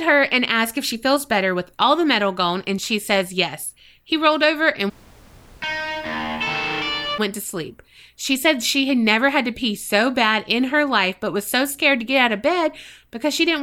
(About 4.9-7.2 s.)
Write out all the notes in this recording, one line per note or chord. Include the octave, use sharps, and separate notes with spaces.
D#4
D#2
D#3 A4
D5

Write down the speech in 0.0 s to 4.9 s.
her and asked if she feels better with all the metal gone, and she says yes. He rolled over and